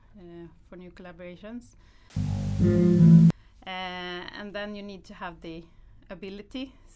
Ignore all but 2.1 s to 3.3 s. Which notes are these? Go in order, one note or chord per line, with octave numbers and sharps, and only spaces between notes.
G1
G#1 G#2 C#3 F3
E3 A3